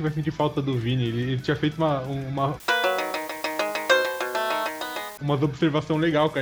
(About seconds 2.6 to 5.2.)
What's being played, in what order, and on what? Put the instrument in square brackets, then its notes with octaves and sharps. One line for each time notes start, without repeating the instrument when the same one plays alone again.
[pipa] A#3 B4
F#3
D#3
D#3
D#3
D#3
G#3
D#3
B2 C5
B2
B2
A3
D#3
D#3
B3
G#3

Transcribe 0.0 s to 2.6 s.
vai sentir falta do Vini. Ele, ele tinha feito uma, uma,